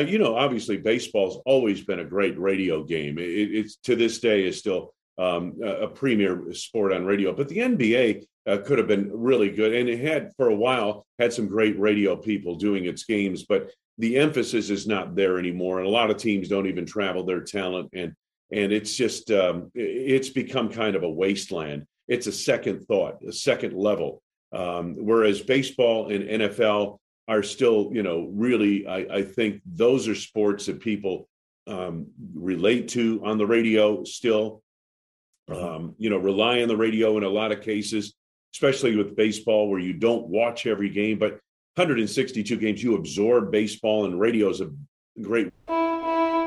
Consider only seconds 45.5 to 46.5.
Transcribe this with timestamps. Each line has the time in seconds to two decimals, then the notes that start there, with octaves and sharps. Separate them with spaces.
45.68 E4
46.04 E4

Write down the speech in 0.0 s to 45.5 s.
you know, obviously baseball's always been a great radio game. It, it's to this day is still um, a, premier sport on radio. But the NBA uh, could have been really good, and it had for a while had some great radio people doing its games. But the emphasis is not there anymore, and a lot of teams don't even travel their talent. And and it's just um, it's become kind of a wasteland. It's a second thought, a second level. Um, whereas baseball and NFL are still, you know, really, I, I, think those are sports that people um, relate to on the radio still. Um, you know, rely on the radio in a lot of cases, especially with baseball, where you don't watch every game, but 162 games, you absorb baseball, and radio is a great